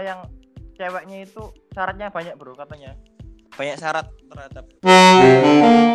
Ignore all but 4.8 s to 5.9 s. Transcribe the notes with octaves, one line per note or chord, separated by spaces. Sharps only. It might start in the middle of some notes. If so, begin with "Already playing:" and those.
F#3
C3
D3
A#3